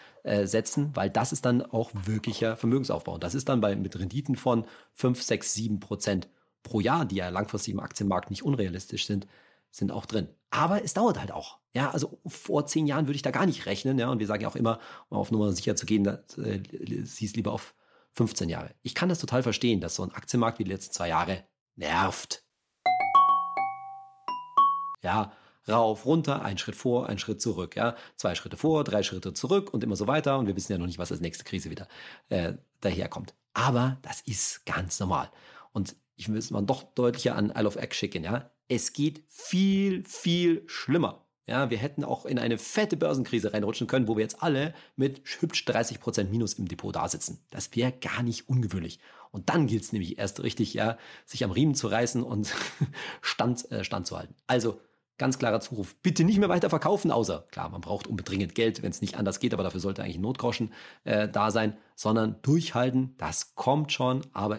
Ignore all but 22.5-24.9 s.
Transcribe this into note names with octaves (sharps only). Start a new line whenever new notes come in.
F#5
G5
C#6
C#6
G5
B5
C#6